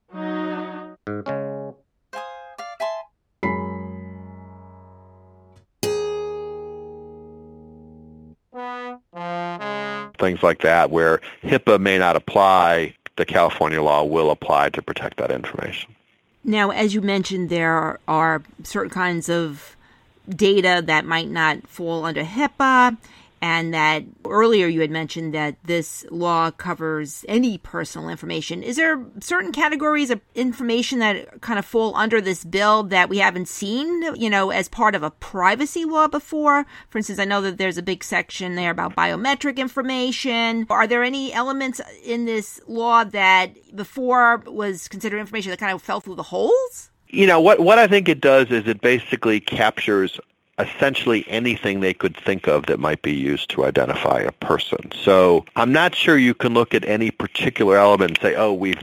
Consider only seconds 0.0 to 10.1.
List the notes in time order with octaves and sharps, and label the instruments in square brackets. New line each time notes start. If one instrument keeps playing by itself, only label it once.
[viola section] F#3 D#4
[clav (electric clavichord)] G#2
C#3 G#3 C#4
[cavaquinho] C5 F5 G#5 D#6
D5 F5
E5 G#5 A5 C6
[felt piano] F#2 G#3 B5 B6 C7
[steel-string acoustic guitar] D#2 G#4
[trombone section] B3
F3
C#3 G#3